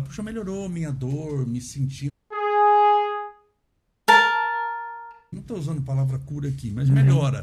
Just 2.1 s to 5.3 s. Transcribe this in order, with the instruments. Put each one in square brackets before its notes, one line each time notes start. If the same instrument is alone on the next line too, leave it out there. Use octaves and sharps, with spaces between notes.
[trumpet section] G#4
[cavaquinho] A#4 A5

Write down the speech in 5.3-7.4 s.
Não estou usando palavra cura aqui, mas uhum.